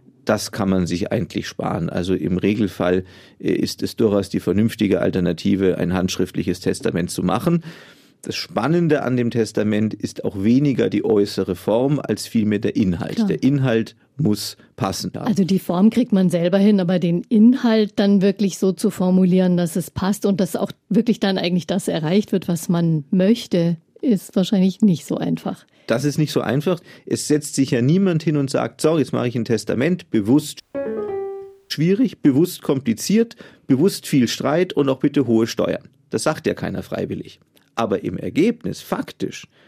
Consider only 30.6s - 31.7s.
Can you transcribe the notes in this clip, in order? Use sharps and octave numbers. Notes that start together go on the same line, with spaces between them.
C#4
A3
G#4
G4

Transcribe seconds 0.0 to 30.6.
Das kann man sich eigentlich sparen. Also im Regelfall äh, ist es durchaus die vernünftige Alternative, ein handschriftliches Testament zu machen. Das Spannende an dem Testament ist auch weniger die äußere Form als vielmehr der Inhalt. Klar. Der Inhalt muss passen. Also die Form kriegt man selber hin, aber den Inhalt dann wirklich so zu formulieren, dass es passt und dass auch wirklich dann eigentlich das erreicht wird, was man möchte, ist wahrscheinlich nicht so einfach. Das ist nicht so einfach. Es setzt sich ja niemand hin und sagt, so, jetzt mache ich ein Testament, bewusst